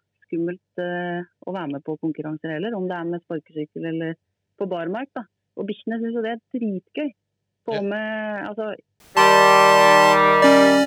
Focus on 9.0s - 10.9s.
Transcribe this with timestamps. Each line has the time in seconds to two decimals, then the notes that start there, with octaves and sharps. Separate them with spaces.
9.17 D#3 G3 A5 C6
10.42 C#4 D5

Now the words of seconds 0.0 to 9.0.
skummelt eh, å være med på konkurranser heller, om det er med sparkesykkel eller på barmark. da. Og bikkjene syns jo det er dritgøy. Med Altså,